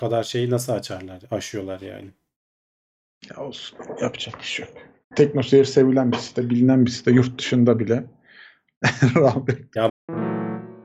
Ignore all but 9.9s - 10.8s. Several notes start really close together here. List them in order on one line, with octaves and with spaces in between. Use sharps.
E3 A#2 A3 F#3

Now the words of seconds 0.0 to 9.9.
kadar şeyi nasıl açarlar? Aşıyorlar yani. Ya olsun. Yapacak bir şey yok. TeknoSeyir sevilen bir site, bilinen bir site. Yurt dışında bile. Ya